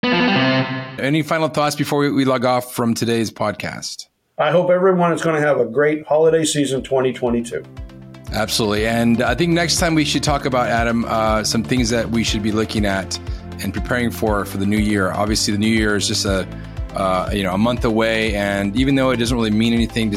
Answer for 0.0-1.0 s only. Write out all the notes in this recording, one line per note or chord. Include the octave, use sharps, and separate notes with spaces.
B3
F3
B3
G3
C3